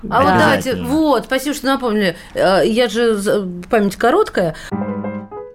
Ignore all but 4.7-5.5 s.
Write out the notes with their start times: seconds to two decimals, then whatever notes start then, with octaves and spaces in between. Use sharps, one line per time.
4.71 G#2 G3 G4
4.81 C5
4.88 B4
5.04 C5
5.31 G#4
5.36 B4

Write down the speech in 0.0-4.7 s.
А вот давайте, вот, спасибо, что напомнили. Э, я же память короткая.